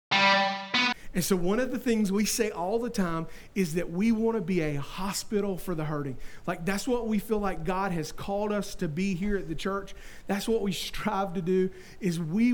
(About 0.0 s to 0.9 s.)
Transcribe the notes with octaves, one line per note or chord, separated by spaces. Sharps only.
G3
B3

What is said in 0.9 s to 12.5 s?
And so, one of the things we say all the time is that we want to be a hospital for the hurting. Like, that's what we feel like God has called us to be here at the church. That's what we strive to do, is we